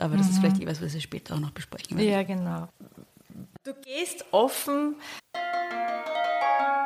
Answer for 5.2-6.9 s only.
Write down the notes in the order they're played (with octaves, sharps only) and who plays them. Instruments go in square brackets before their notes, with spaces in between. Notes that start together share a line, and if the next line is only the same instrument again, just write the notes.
[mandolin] F4 [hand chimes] F5
[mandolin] F4
A#3
D#4
D#4
[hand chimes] F5
[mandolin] D#4
[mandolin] C#5 [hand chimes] G#5
[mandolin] C#4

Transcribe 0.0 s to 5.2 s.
Aber das mhm. ist vielleicht etwas, was wir später auch noch besprechen werden. Ja, genau. Du gehst offen